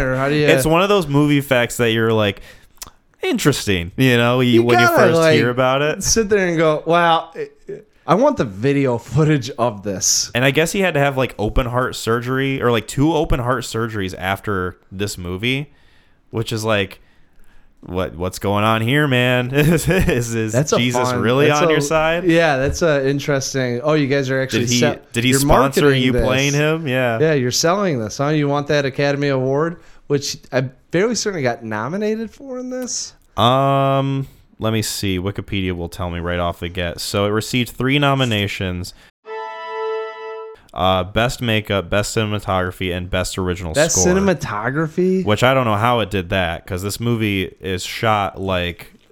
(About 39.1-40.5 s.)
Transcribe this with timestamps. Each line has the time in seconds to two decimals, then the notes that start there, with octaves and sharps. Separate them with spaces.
39.26 A4 E5 B5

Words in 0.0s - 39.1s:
Or how do you? it's one of those movie facts that you're like interesting you know you, when you first like, hear about it sit there and go, "Wow, I want the video footage of this." and i guess he had to have like open heart surgery or like two open heart surgeries after this movie which is like what what's going on here man is, is That's jesus fun- really on a- your side Yeah, that's a interesting. Oh, you guys are actually. did he se- did he sponsor you this. playing him yeah Yeah, you're selling this, huh? You want that Academy Award, which I fairly certainly got nominated for in this. Um, let me see. Wikipedia will tell me right off the get. So it received three nominations: